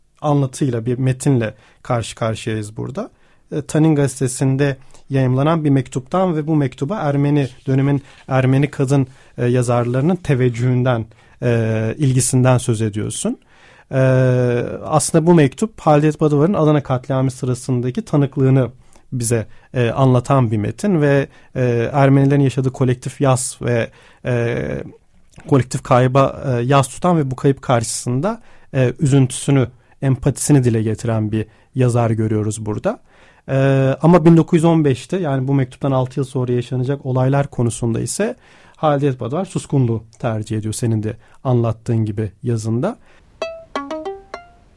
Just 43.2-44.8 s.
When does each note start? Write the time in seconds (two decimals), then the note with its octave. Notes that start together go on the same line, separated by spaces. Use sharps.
43.42 E5
43.76 C#4
43.91 D#4
44.05 G4
44.34 F5